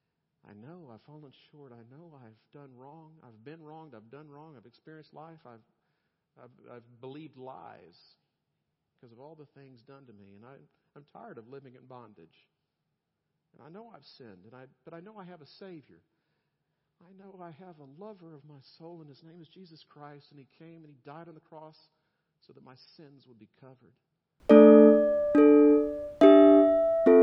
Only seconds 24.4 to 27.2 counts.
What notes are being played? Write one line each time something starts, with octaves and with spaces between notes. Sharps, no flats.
A3 D4 A4 D5
D4 A4
D4 G4 E5
C4 F4 A4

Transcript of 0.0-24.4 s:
I know I've fallen short. I know I've done wrong. I've been wronged. I've done wrong. I've experienced life. I've, I've, I've believed lies because of all the things done to me. And I, I'm tired of living in bondage. And I know I've sinned, and I, but I know I have a Savior. I know I have a lover of my soul, and his name is Jesus Christ, and he came and he died on the cross so that my sins would be covered.